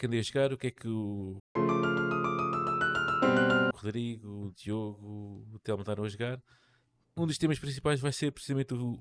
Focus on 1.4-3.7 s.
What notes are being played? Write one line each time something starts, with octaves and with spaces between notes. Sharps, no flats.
C#3 F3 A3 C6
D6
F6
F6
D#6
D6
D#6
E6
E6
F#6
F6
E6
B2 G3 C4 F6
F#6
F6